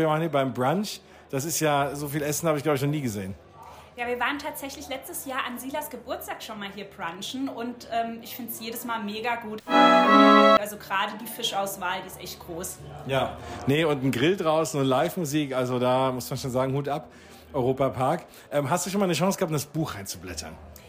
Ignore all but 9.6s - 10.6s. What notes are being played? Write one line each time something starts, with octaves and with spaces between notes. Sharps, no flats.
F#3 B3 D4 E5 G#5
G#3 C#4 C#5 E5